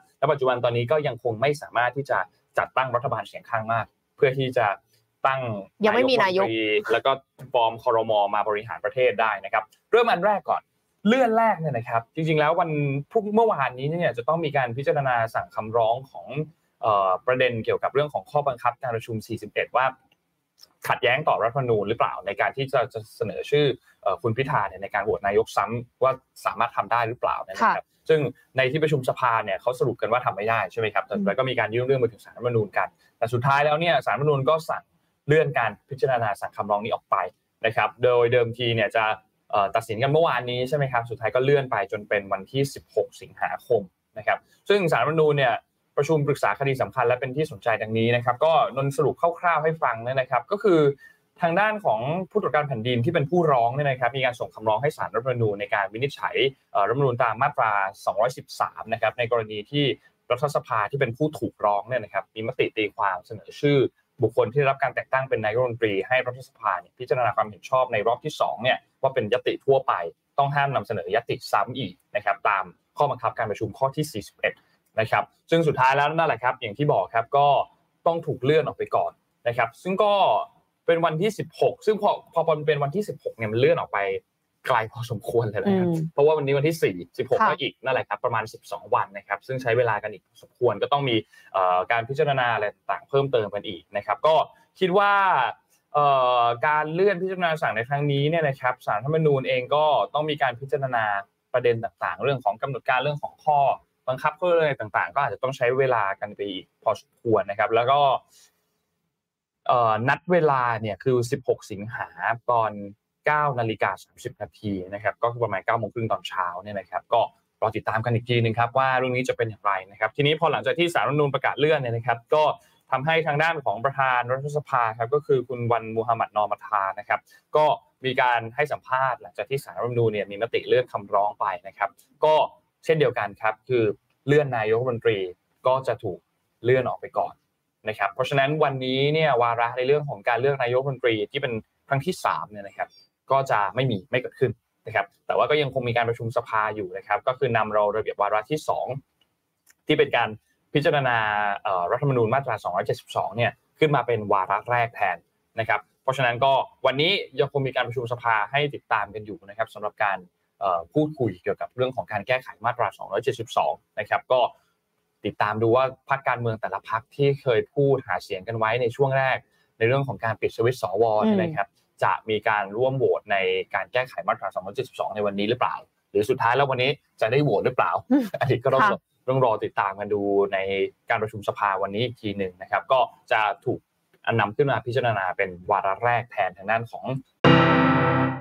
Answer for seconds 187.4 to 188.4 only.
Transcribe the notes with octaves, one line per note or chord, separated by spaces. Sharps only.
G1 C3 E3 F7